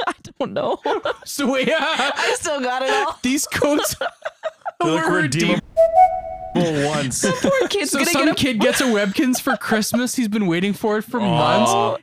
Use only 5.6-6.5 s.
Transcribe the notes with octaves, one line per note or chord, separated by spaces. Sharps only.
E5
F#5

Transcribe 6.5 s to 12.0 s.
redeemable once. Poor kid's So gonna some get a kid gets a Webkinz for Christmas. He's been waiting for it for months.